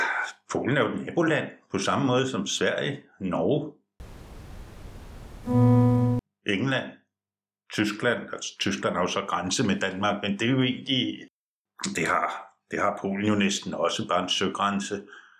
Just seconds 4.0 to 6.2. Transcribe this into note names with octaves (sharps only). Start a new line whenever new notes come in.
A#2 B3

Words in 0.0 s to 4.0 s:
Polen er jo et naboland, på samme måde som Sverige, Norge,